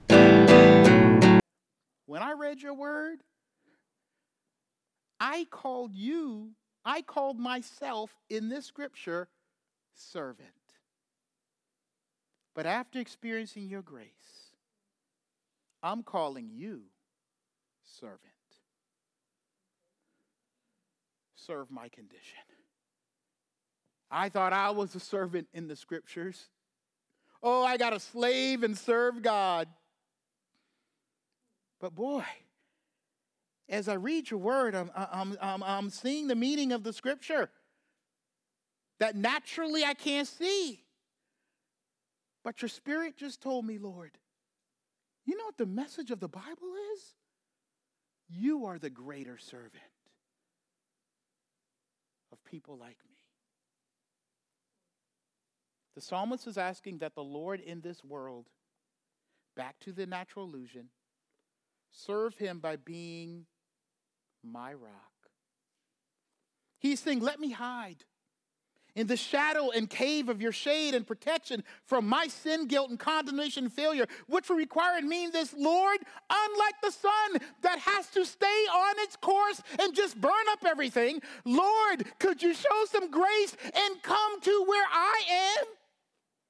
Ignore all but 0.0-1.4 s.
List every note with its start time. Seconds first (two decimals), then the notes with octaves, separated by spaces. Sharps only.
0.10 A2 E3 G3 B3
0.48 A2 E3 G3 B3
0.84 B1 A2 F#3
1.22 A2 F#3